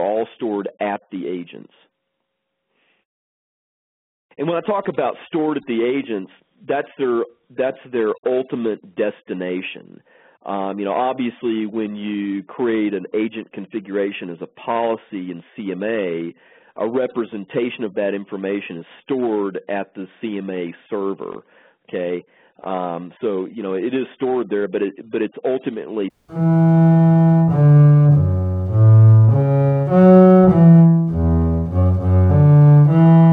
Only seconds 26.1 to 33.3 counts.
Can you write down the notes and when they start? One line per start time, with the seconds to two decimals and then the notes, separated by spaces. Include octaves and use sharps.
26.33 E3
27.52 D3
28.12 F#2
28.71 A2
29.32 C#3
29.90 F#3
30.50 E3
31.11 E2
31.69 F#2
32.00 F#2
32.30 D3
32.89 E3